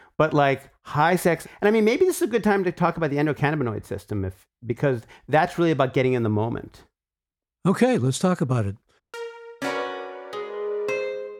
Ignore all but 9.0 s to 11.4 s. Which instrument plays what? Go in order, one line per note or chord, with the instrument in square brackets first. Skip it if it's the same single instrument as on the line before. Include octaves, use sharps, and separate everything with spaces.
[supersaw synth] A#4
[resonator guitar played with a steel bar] C#4 F#4 [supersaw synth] A#4 B4 D5
[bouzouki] G#3
[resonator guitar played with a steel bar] C5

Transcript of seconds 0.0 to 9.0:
But like high sex, and I mean maybe this is a good time to talk about the endocannabinoid system, if because that's really about getting in the moment. Okay, let's talk about it.